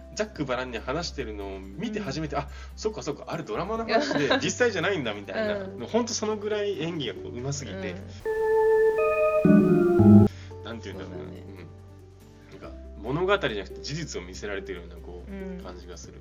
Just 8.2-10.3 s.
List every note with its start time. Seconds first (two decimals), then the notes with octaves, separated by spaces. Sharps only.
8.25 A4
8.98 D#5
9.45 E3 F#3 G#3 D4 F#4
9.69 F4
9.99 G#2 G3 G#3 E4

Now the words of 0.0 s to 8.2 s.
ざっくばらんに話してるのを見て初めて、あそっかそっかあれドラマの話で 実際じゃないんだみたいな、うん。ほんとそのぐらい演技がこう上手すぎて、